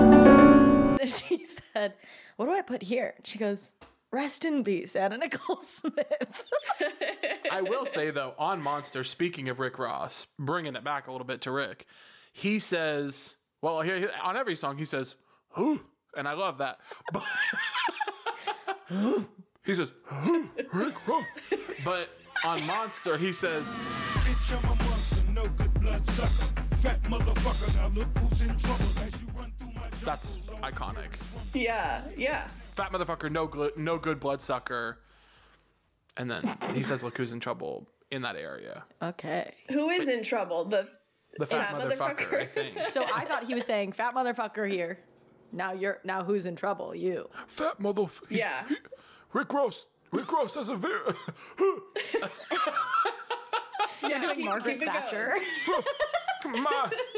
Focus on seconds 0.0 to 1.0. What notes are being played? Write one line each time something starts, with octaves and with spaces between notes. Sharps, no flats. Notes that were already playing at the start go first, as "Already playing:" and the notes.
Already playing: A2 F#3 B3 D4
D4
C#4
D4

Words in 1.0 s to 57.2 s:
And she said, What do I put here? She goes, Rest in peace, Anna Nicole Smith. I will say though, on Monster, speaking of Rick Ross, bringing it back a little bit to Rick, he says, well, he, he- on every song he says, "Who," and I love that. But he says, "Who, Rick Ross," but on Monster he says, no good blood sucker. Fat motherfucker, now look who's in trouble as you run through my "That's iconic." Yeah, yeah. Fat motherfucker, no gl- no good bloodsucker. And then he says, "Look who's in trouble in that area." okay. Who is in trouble? The The fat Fat motherfucker, motherfucker. I think. So I thought he was saying, Fat motherfucker here. Now you're now who's in trouble? You. Fat motherfucker. Yeah. Rick Ross. Rick Ross has a very. yeah, keep, Margaret keep Thatcher. going. My,